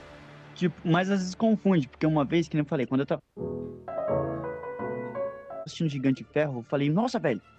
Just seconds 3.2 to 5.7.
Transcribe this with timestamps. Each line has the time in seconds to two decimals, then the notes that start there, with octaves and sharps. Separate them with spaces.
3.37 E2 B2 G#3
3.88 E5
3.98 D#5
4.08 E2 C#3 E3 A3 C#5
4.44 B4
4.63 B4
4.79 C#2 B2 A3 B4
5.15 C#5
5.50 E5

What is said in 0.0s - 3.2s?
Tipo, mas às vezes confunde, porque uma vez, que nem eu falei, quando eu tava